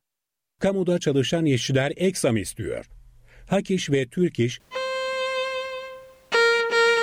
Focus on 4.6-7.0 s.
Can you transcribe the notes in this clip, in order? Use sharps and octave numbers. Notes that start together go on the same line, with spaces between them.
C5
A#4
A#4